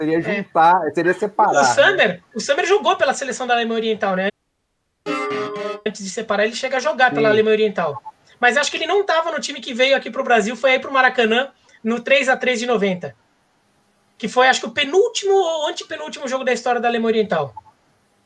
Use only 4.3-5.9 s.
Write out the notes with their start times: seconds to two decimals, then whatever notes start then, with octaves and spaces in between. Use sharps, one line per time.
5.06 C4 D4 G#4
5.30 B2 G#3
5.56 G3 G#3